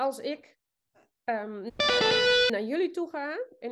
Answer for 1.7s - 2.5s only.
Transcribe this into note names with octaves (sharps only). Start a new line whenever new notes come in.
D5
B4
A4
B4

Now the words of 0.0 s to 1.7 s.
als ik um,